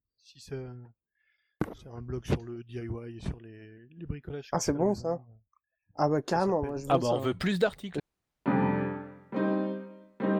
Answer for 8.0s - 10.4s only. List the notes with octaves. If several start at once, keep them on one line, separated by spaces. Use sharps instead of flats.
F2 C3 G3 D4
G3 C4 D#4
G3 C4 D#4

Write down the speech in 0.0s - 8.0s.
si c'est c'est un blog sur le DIY et sur les, les bricolages. Ah, c'est bon, ça maison, Ah bah carrément, moi je veux Ah bah ça. on veut plus d'articles.